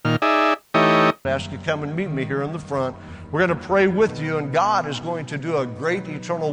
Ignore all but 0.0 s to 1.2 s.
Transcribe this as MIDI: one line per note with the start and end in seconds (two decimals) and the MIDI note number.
0.05 0.16 46
0.05 0.16 51
0.05 0.16 89
0.22 0.54 63
0.22 0.54 68
0.22 0.54 74
0.22 0.54 76
0.74 1.10 52
0.74 1.10 57
0.74 1.10 63
0.74 1.10 67
0.74 1.10 73
0.74 1.10 75